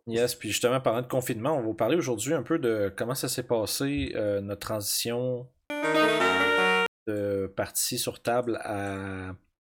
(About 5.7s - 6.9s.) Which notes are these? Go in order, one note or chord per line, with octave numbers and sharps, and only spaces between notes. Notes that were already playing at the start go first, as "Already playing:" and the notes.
Already playing: D4
D#3 D#4
D#4
A3
D#4
F#2 A#4
D4
F#3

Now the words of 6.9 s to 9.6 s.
de partie sur table à